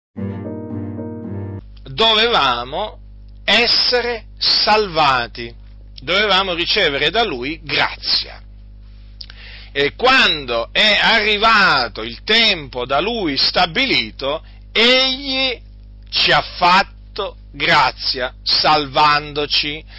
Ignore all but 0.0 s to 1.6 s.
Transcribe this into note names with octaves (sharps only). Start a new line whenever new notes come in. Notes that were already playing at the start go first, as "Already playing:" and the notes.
G2 A#2
A#3 D#4
G2 A#2
A#3 D#4
G2 A#2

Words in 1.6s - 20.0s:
dovevamo essere salvati, dovevamo ricevere da Lui grazia e quando è arrivato il tempo da lui stabilito, egli ci ha fatto grazia, salvandoci,